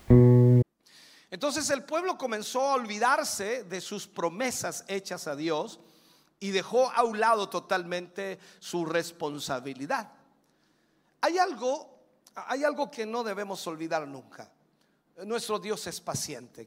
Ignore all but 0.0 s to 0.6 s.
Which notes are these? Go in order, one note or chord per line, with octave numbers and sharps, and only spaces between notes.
B2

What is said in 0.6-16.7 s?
Entonces el pueblo comenzó a olvidarse de sus promesas hechas a Dios y dejó a un lado totalmente su responsabilidad. Hay algo, hay algo que no debemos olvidar nunca. Nuestro Dios es paciente.